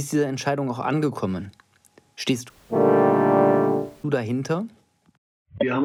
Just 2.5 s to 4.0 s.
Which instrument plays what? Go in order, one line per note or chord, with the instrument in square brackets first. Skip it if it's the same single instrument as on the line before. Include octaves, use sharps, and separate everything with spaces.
[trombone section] A#2 D3 D#3 G3 A3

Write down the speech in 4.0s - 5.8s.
du dahinter? Wir haben